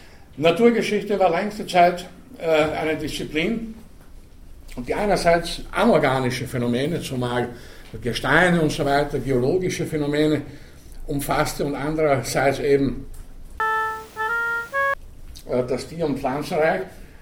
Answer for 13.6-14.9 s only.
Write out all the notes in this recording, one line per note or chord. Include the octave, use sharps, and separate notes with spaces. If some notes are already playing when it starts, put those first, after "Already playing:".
Already playing: A4
A4
A#4
C#5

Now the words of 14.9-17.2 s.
äh, das Tier- und Pflanzenreich.